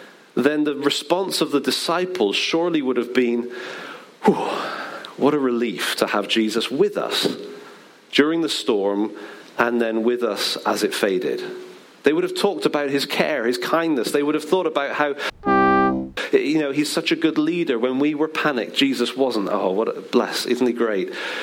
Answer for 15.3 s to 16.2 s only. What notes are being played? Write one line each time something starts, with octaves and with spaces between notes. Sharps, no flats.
C2 G4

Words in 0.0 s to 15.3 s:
then the response of the disciples surely would have been, what a relief to have Jesus with us during the storm and then with us as it faded. They would have talked about his care, his kindness. They would have thought about how,